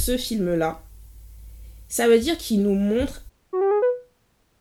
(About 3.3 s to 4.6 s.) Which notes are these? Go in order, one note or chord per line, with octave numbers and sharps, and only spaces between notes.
F#4
G4
G#4
B4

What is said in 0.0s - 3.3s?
ce film-là. Ça veut dire qu'il nous montre